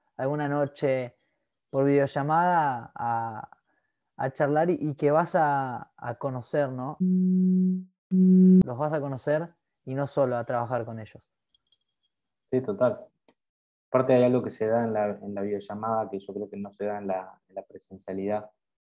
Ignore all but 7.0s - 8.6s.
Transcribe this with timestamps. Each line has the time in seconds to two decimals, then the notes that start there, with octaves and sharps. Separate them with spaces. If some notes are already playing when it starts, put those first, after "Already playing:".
Already playing: F#3
8.12 F#3